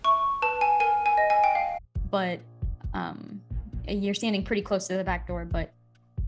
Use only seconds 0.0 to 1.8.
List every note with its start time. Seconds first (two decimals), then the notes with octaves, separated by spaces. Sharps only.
0.04 E5 C#6
0.42 B4 A5
0.61 G#5
0.80 A#4 G#5
1.06 G#5
1.18 D#5
1.30 G#5
1.44 G5
1.55 F5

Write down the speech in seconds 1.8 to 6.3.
but um you're standing pretty close to the back door but